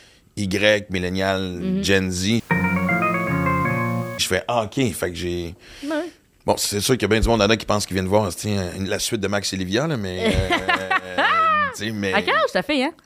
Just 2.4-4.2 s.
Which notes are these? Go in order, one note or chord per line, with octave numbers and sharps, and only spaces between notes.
F#2 C#3 F3 A#4
A#4
C#5
A2 F3 F5
D#5
C#5
F2 C#3 F3 C#5
C5
A#2 F3 C#5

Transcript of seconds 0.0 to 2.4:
Y, millénial, Mhm. Gen Z.